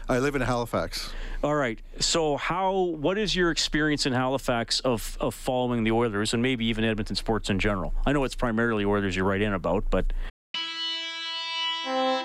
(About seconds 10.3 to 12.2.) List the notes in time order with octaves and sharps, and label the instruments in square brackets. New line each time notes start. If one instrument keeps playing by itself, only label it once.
[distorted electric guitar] E4
[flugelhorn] C4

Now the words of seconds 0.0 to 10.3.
I live in Halifax. All right. So how? What is your experience in Halifax of, of following the Oilers and maybe even Edmonton sports in general? I know it's primarily Oilers you write in about, but